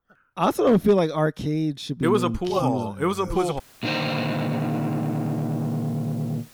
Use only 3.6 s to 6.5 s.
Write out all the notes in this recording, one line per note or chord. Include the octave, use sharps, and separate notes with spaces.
A#2 D3 D#3 D#4 C5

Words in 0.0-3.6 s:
I also don't feel like arcade should be. It was a pool Q hall. It was a It pool a hall.